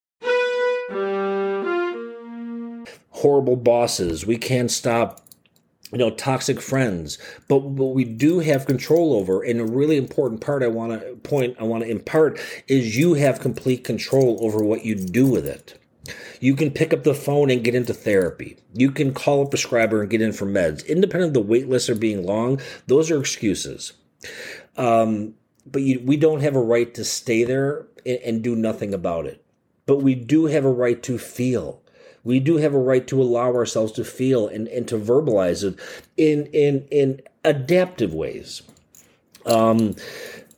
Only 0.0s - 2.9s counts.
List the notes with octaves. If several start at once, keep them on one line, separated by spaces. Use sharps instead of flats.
B4
G3
F4
A#3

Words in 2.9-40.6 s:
horrible bosses. We can't stop you know toxic friends but what we do have control over and a really important part i want to point i want to impart is you have complete control over what you do with it you can pick up the phone and get into therapy you can call a prescriber and get in for meds independent of the wait lists are being long those are excuses um, but you, we don't have a right to stay there and, and do nothing about it but we do have a right to feel we do have a right to allow ourselves to feel and, and to verbalize it in in in adaptive ways. Um,